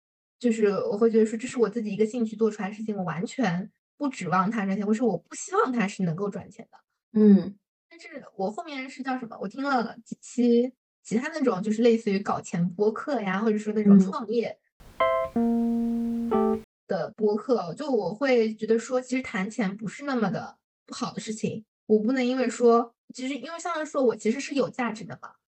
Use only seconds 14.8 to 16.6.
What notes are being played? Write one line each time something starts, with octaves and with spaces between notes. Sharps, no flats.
C5 E5 C6
A#3
A3 G4 A4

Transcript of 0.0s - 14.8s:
就是我会觉得说这是我自己一个兴趣做出来的事情，我完全不指望它赚钱，或是我不希望它是能够赚钱的。嗯但是我后面是叫什么？我听了几期其他那种就是类似于搞钱播客呀，或者说那种嗯创业